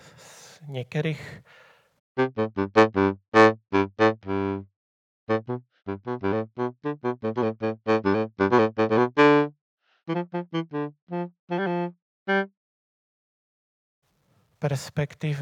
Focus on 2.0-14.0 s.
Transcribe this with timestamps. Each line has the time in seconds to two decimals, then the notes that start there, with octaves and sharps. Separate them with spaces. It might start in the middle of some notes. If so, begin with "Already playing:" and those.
2.18 C3
2.37 A2
2.57 G2
2.76 A2
2.96 G2
3.34 A2
3.73 G2
4.00 A2
4.25 G2
5.29 A2
5.48 B2
5.87 G2
6.06 B2
6.23 G2
6.32 A2
6.58 B2
6.85 D3
7.04 B2
7.23 A2
7.37 B2
7.42 A2
7.62 A2
7.88 A2
8.05 G2
8.14 A2
8.40 G2
8.51 B2
8.58 A2
8.78 A2
8.90 A2
8.97 B2
9.18 D3
10.09 E3
10.14 F3
10.34 F3
10.53 E3
10.72 D3
11.11 F3
11.50 F3
11.58 G3
11.66 F3
12.28 G3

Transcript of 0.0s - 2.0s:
z některých